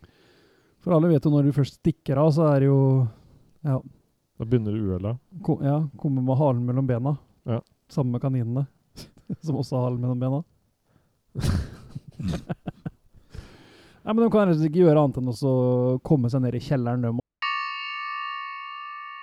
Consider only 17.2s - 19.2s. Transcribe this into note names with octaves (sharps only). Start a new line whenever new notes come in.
C#6 D6 A6 A#6 C#7 F7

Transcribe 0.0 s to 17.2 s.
For alle vet jo når du først stikker av, så er det jo Ja, Da begynner uøla. ko ja kommer med halen mellom bena. Ja. Sammen med kaninene, som også har halen mellom bena. Nei, men De kan ikke gjøre annet enn å komme seg ned i kjelleren, dem